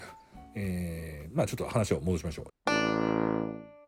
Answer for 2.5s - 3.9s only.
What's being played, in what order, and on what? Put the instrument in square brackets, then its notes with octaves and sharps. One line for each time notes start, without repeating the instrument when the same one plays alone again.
[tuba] A1 [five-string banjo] D4